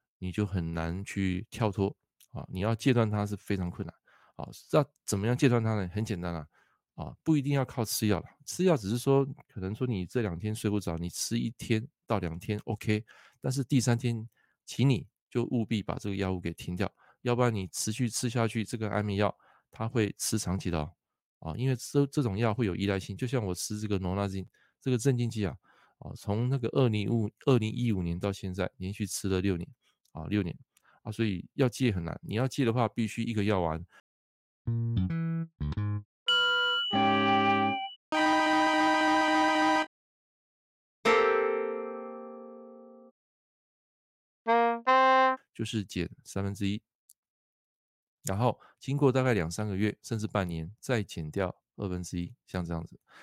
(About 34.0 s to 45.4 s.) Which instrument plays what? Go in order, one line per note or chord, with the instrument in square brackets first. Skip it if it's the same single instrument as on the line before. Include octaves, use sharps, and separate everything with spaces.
[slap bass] A#2
F#2
E3
D2
G#2
[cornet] B4 [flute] F6 [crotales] F#7
[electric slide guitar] G#2 C#4 [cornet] G4 [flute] G5
[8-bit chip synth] D#4 G5 B5
[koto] A#3 C4 G4 A4
[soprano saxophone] A#3
C4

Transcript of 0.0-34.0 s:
你就很难去跳脱啊。你要戒断它是非常困难啊。那怎么样戒断它呢？很简单啊。啊，不一定要靠吃药了，吃药只是说，可能说你这两天睡不着，你吃一天到两天 OK，但是第三天，请你就务必把这个药物给停掉，要不然你持续吃下去，这个安眠药它会吃长期的哦，啊，因为这这种药会有依赖性，就像我吃这个诺拉金这个镇静剂啊，啊，从那个二零五二零一五年到现在，连续吃了六年，啊，六年，啊，所以要戒很难，你要戒的话，必须一个药丸